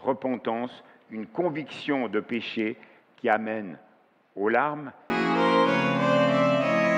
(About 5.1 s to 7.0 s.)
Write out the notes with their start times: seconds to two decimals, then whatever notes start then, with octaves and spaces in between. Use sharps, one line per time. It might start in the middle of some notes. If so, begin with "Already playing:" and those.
Already playing: F3 A#3 C#4 E4 F#4 G#4
5.35 A#4 C5
5.66 C#3 F3 A3 C4 B4 C#5
5.98 C5 D5
6.30 D5 E5
6.61 F3 A3 C4 E4 C#5 D#5